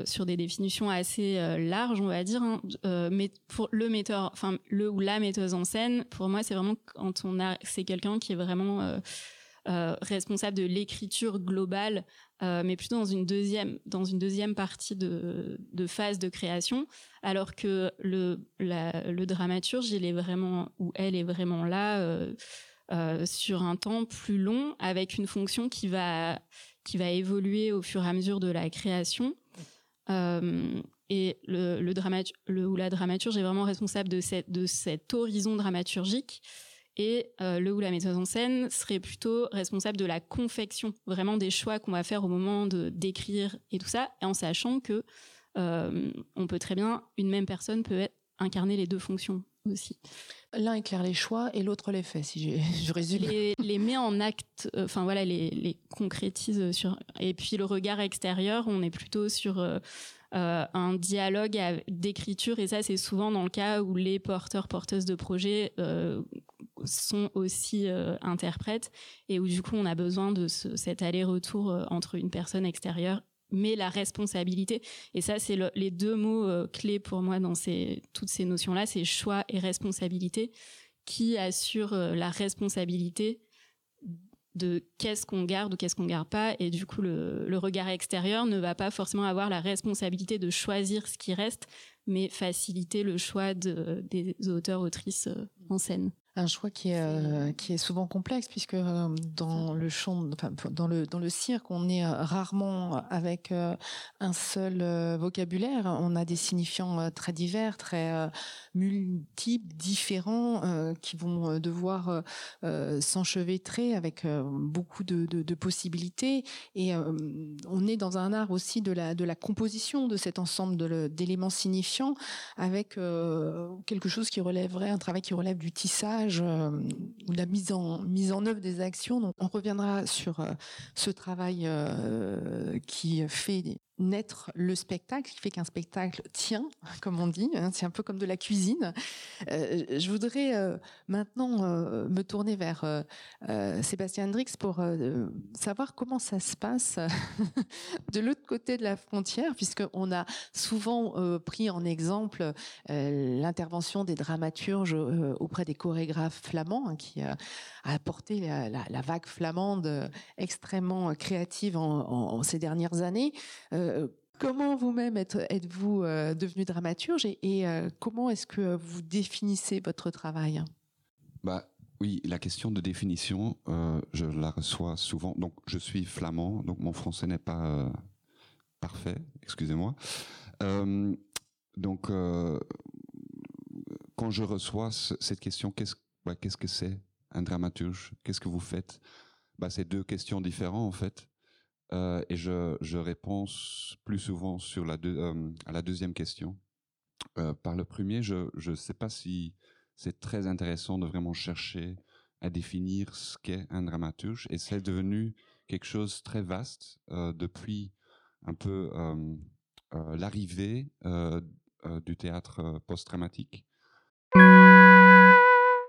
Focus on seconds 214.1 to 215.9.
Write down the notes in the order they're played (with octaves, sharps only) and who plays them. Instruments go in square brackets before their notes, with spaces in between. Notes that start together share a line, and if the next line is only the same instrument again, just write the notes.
[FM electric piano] F#3 G#6 [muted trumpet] B4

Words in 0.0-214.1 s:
sur des définitions assez euh, larges, on va dire. Hein, euh, mais pour le metteur, enfin le ou la metteuse en scène, pour moi, c'est vraiment quand on a, c'est quelqu'un qui est vraiment responsable de l'écriture globale, mais plutôt dans une deuxième, dans une deuxième partie de, de phase de création, alors que le la, le dramaturge, il est vraiment ou elle est vraiment là. sur un temps plus long avec une fonction qui va qui va évoluer au fur et à mesure de la création. Euh, et le, ou la dramaturge est vraiment responsable de cet horizon dramaturgique. Et euh, le ou la metteuse en scène serait plutôt responsable de la confection, vraiment des choix qu'on va faire au moment de d'écrire et tout ça, et en sachant que euh, on peut très bien, une même personne peut incarner les deux fonctions L'un éclaire les choix et l'autre les fait, si je, résume. Les, les met en acte, euh, enfin voilà, les, concrétise sur. Et puis le regard extérieur, on est plutôt sur euh, euh, un dialogue d'écriture, et ça c'est souvent dans le cas où les porteurs porteuses de projets sont aussi interprètes et où du coup on a besoin de ce, cet aller-retour entre une personne extérieure mais la responsabilité. Et ça c'est le, les deux mots euh, clés pour moi dans ces toutes ces notions là c'est choix et responsabilité qui assure euh, la responsabilité de qu'est-ce qu'on garde ou qu'est-ce qu'on garde pas. Et du coup le, le regard extérieur ne va pas forcément avoir la responsabilité de choisir ce qui reste mais faciliter le choix de, des auteurs autrices euh, en scène un choix qui est euh, qui est souvent complexe puisque euh, dans le champ enfin, dans le dans le cirque on est euh, rarement avec euh, un seul euh, vocabulaire. On a des signifiants euh, très divers très euh, multiples différents euh, qui vont euh, devoir s'enchevêtrer avec euh, beaucoup de, de, de possibilités. Et euh, on est dans un art aussi de la de la composition de cet ensemble d'éléments signifiants avec euh, quelque chose qui relèverait un travail qui relève du tissage euh, ou la mise en mise en œuvre des actions. On reviendra sur euh, ce travail euh, qui fait naître le spectacle, qui fait qu'un spectacle tient, comme on dit. hein, c'est un peu comme de la cuisine. Euh, je voudrais euh, maintenant euh, me tourner vers Sébastien Hendrix pour savoir comment ça se passe de l'autre côté de la frontière, puisqu'on a souvent pris en exemple l'intervention des dramaturges auprès des chorégraphes flamands, hein, qui a apporté la, vague flamande extrêmement créative en, ces dernières années. Comment vous-même êtes- êtes-vous euh, devenu dramaturge et, euh, comment est-ce que vous définissez votre travail? Bah oui, la question de définition, euh, je la reçois souvent. Donc je suis flamand, donc mon français n'est pas euh, parfait, excusez-moi. Euh, donc euh, quand je reçois ce- cette question, qu'est-ce bah, qu'est-ce que c'est un dramaturge? Qu'est-ce que vous faites? Bah, C'est deux questions différentes en fait. Euh, et je, je réponds plus souvent sur la euh, à la deuxième question. Euh, par le premier, je ne sais pas si c'est très intéressant de vraiment chercher à définir ce qu'est un dramaturge. Et c'est devenu quelque chose de très vaste depuis un peu l'arrivée du théâtre post-dramatique,